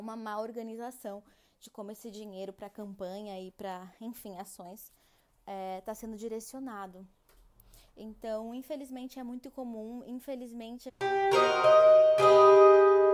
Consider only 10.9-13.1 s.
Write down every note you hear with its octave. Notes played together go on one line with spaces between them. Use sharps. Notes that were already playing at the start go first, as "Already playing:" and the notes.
G4
F#4 A#4 C5 D#5
D#5
G4 G#4 B4 D#5